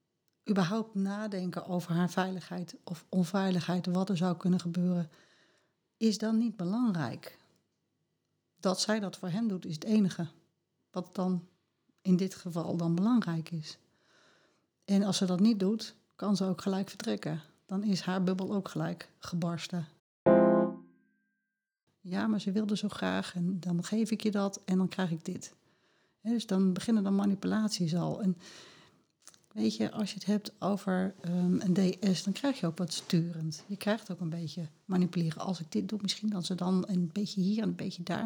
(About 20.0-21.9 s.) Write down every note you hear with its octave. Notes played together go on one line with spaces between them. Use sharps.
F3 G#3 C4 E4